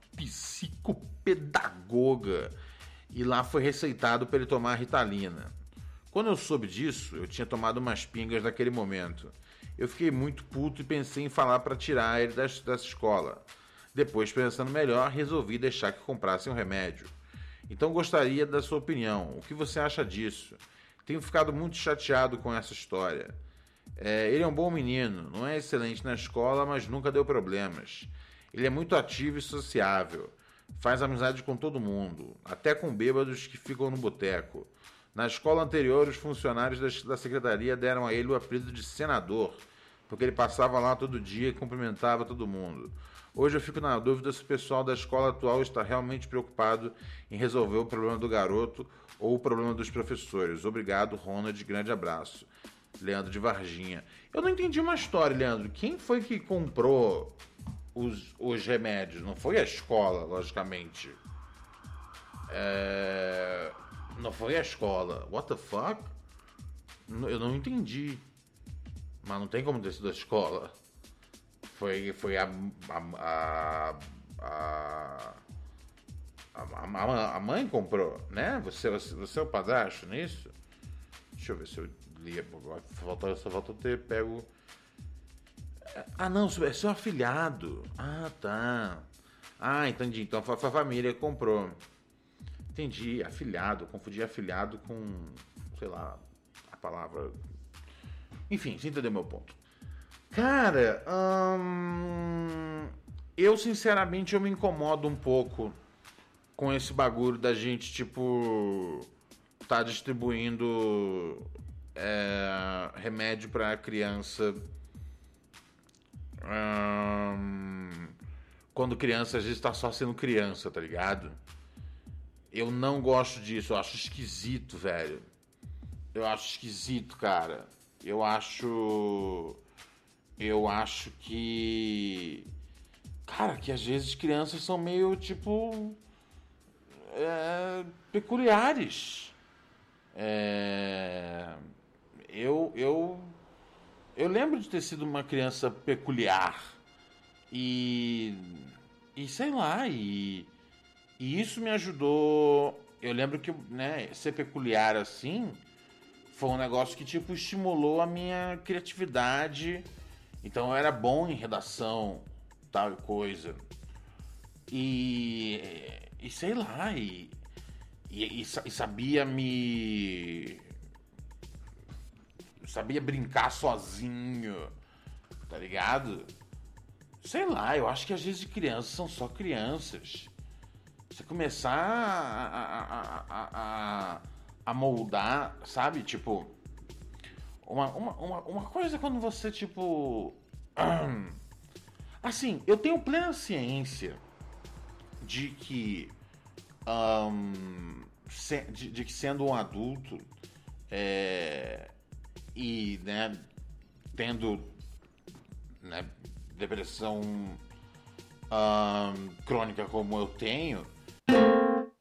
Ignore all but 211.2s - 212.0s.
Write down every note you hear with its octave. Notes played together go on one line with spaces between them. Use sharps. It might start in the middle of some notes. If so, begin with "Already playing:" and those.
A3 A#3 C4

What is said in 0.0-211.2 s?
psicopedagoga e lá foi receitado para ele tomar ritalina. Quando eu soube disso, eu tinha tomado umas pingas naquele momento. Eu fiquei muito puto e pensei em falar para tirar ele dessa escola. Depois, pensando melhor, resolvi deixar que comprassem um remédio. Então gostaria da sua opinião. O que você acha disso? Tenho ficado muito chateado com essa história. É, ele é um bom menino, não é excelente na escola, mas nunca deu problemas. Ele é muito ativo e sociável. Faz amizade com todo mundo, até com bêbados que ficam no boteco. Na escola anterior, os funcionários da secretaria deram a ele o apelido de senador, porque ele passava lá todo dia e cumprimentava todo mundo. Hoje eu fico na dúvida se o pessoal da escola atual está realmente preocupado em resolver o problema do garoto ou o problema dos professores. Obrigado, Ronald. Grande abraço. Leandro de Varginha. Eu não entendi uma história, Leandro. Quem foi que comprou os, os remédios? Não foi a escola, logicamente. É... Não foi a escola. What the fuck? Eu não entendi. Mas não tem como ter sido a escola. Foi, foi a, a, a, a, a mãe comprou, né? Você, você, você é o padrasto nisso? Deixa eu ver se eu li. Falta, só falta ter pego. Ah, não, é seu afilhado. Ah, tá. Ah, entendi. Então foi a família que comprou. Entendi, afilhado. Confundi afilhado com, sei lá, a palavra. Enfim, você entendeu meu ponto. Cara, hum, eu sinceramente eu me incomodo um pouco com esse bagulho da gente, tipo, tá distribuindo é, remédio pra criança. Hum, quando criança às vezes tá só sendo criança, tá ligado? Eu não gosto disso, eu acho esquisito, velho. Eu acho esquisito, cara. Eu acho eu acho que Cara, que às vezes crianças são meio tipo. É, peculiares. É, eu, eu, eu lembro de ter sido uma criança peculiar. E. E sei lá, e. E isso me ajudou. Eu lembro que né, ser peculiar assim foi um negócio que tipo estimulou a minha criatividade. Então eu era bom em redação, tal coisa. E, e sei lá, e, e, e sabia me. Sabia brincar sozinho, tá ligado? Sei lá, eu acho que às vezes crianças são só crianças. Você começar a, a, a, a, a moldar, sabe? Tipo, uma, uma, uma, uma coisa quando você, tipo. Assim, eu tenho plena ciência de que. Um, de, de, que sendo um adulto é, e né, tendo né, depressão uh, crônica como eu tenho